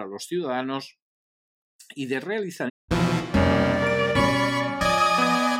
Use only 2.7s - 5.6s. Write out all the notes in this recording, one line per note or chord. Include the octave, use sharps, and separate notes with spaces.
B2 E3 F3 D#4
B1 F2 C3 G3 A#3 C#4 D5
A#4 D7
B2 G3 C#4 B5 C#6
F3 D5 D#5 G#5 D#6
B3 G#6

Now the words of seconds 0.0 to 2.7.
a los ciudadanos y de realizar